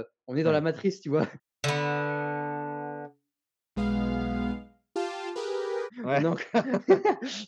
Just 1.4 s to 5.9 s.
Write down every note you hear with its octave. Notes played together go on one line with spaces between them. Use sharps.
D3 B3
B1 G#3 B3 F5
F4 G4 F5 A5
G4 G#4 A#4 B4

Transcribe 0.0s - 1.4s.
on est dans la matrice, tu vois?